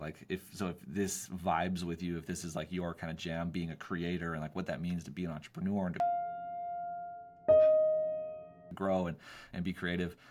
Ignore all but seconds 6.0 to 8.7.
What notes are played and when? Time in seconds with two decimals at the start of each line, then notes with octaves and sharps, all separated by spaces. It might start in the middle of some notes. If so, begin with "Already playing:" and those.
Already playing: F5
7.48 D#5